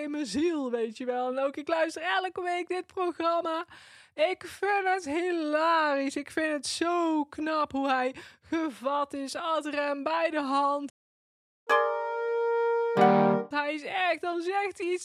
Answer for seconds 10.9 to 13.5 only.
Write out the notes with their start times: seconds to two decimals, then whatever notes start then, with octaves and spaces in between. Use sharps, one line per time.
11.69 G#4 A#4 D5 C6
12.97 D3 D#3 G3 A#3 G4 F#5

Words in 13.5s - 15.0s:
Hij is echt, dan zegt hij iets.